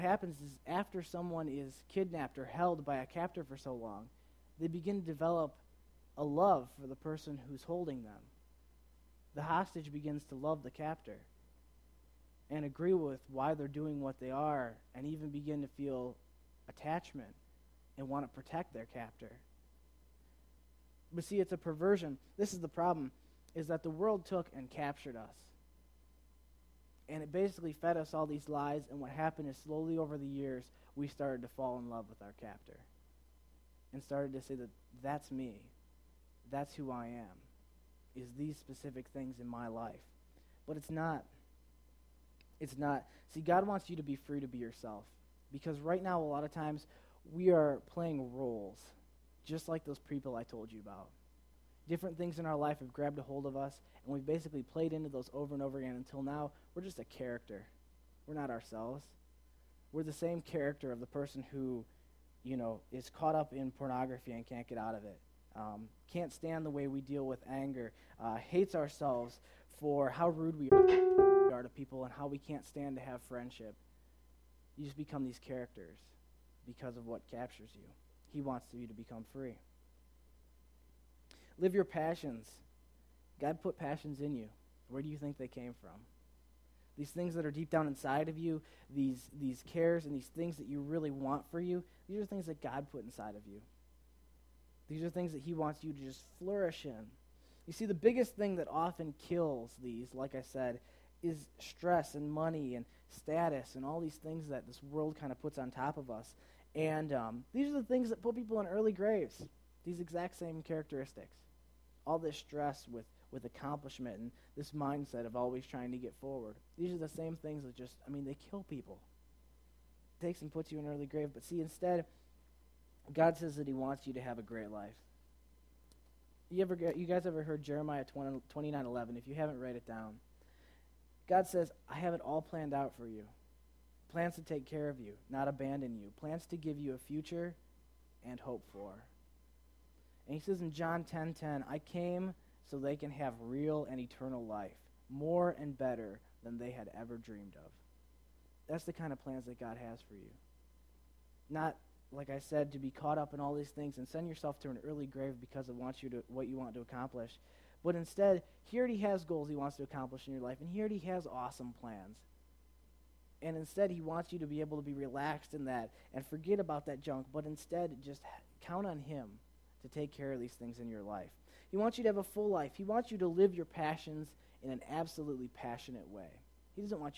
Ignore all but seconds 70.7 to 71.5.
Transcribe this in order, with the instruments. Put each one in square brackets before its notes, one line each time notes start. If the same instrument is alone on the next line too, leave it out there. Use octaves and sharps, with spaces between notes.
[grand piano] G4
F#4
G4